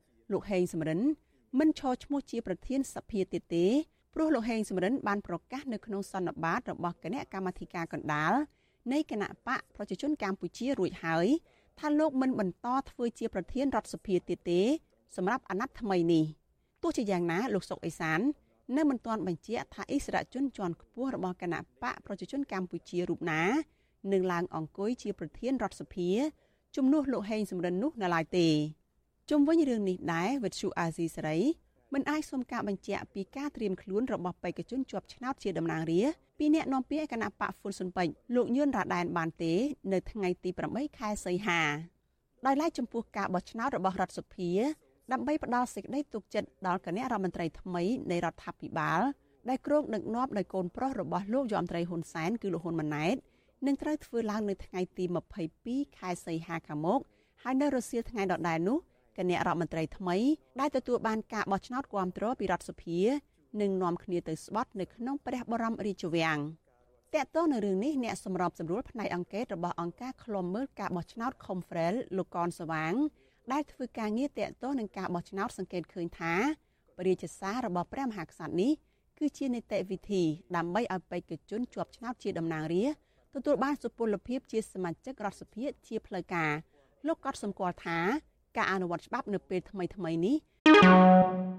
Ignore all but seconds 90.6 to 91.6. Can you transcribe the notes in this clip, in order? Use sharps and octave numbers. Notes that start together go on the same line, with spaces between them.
D#4
G#4
F#3